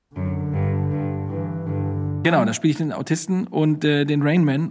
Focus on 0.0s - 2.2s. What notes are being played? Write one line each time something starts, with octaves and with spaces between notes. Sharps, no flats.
F#2 D3
G2
G2
G2 E3
G2 D3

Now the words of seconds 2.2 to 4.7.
Genau, da spiele ich den Autisten und äh, den Rainman.